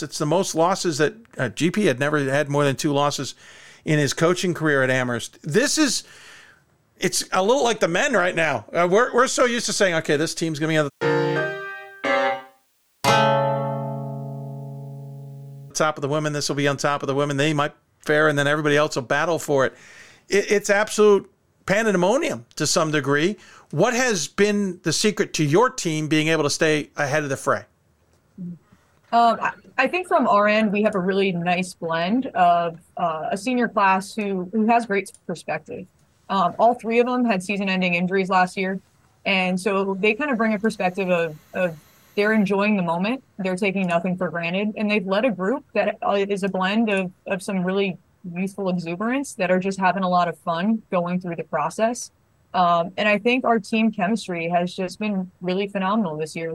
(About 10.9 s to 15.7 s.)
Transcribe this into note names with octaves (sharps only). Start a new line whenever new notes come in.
D3 F3 A#4
G4 D#5 G6
C3 C#5
C#3 A3